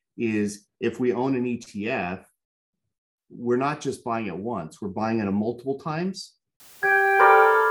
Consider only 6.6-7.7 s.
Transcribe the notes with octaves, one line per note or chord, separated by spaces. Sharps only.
G4 G5 G#6
A4 A#4 C5 D5 B5 F6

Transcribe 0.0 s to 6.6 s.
is if we own an ETF, we're not just buying it once; we're buying it multiple times.